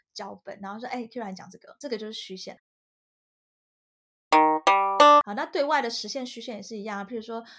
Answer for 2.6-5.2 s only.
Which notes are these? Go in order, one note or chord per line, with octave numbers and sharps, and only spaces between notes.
D#3
G3
D4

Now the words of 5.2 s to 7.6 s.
好，那对外的实现虚线也是一样，啊譬如说